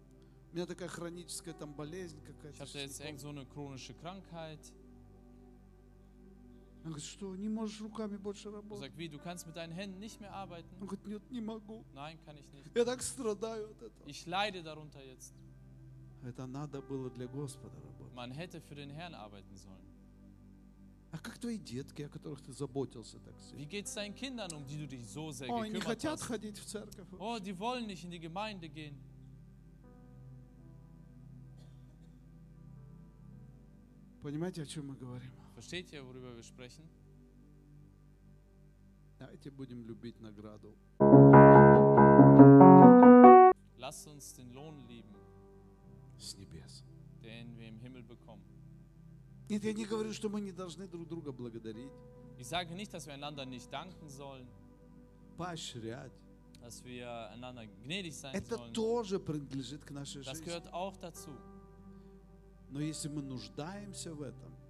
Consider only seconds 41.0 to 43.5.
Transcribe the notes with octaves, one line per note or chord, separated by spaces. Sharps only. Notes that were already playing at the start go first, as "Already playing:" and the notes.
Already playing: C#2
C#3
C#2
C#2
C#2
C#2
C#3
C#3
F#3
B3
B3
F#4